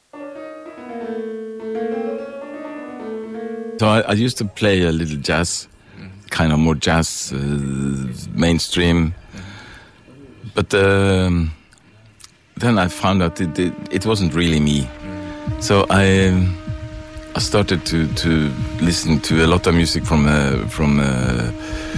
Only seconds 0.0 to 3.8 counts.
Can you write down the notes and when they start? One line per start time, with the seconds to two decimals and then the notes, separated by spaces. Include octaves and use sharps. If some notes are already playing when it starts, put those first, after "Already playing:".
0.13 D4
0.20 C#4
0.35 D#4
0.66 E4
0.78 B3
0.89 A#3
1.01 A3
1.60 A3
1.75 A#3
1.91 C4
2.06 C#4
2.18 C#4
2.30 C#4
2.41 D4
2.54 D#4
2.64 D4
2.76 B3
2.88 B3
3.00 A3
3.12 A3
3.24 A3
3.34 A#3